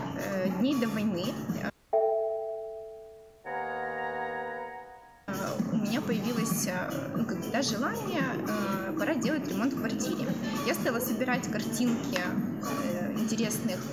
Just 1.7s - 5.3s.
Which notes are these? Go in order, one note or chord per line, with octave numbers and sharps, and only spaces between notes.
A4 E5 G5
D#2 B3 F5 F#5 G#5 A#5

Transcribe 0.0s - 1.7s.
э, дней до войны